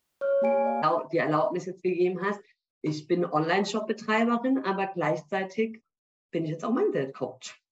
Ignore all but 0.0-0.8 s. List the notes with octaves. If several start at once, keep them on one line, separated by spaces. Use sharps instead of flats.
C#5 F6
A#3 G4 G#5 D7
D5 D#5 F5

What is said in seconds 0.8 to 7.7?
die Erlaubnis jetzt gegeben hast. Ich bin Online-Shop-Betreiberin, aber gleichzeitig bin ich jetzt auch mein Weltcoach.